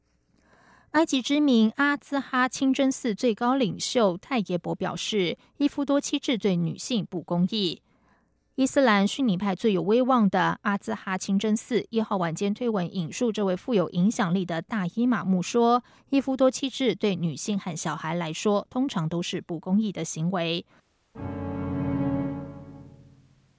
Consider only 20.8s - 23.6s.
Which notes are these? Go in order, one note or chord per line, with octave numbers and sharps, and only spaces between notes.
F1 F#2 D3 C#4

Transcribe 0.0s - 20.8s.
埃及知名阿兹哈清真寺最高领袖泰耶伯表示，一夫多妻制对女性不公义。伊斯兰逊尼派最有威望的阿兹哈清真寺一号晚间推文引述这位富有影响力的大伊玛目说：“一夫多妻制对女性和小孩来说，通常都是不公义的行为。”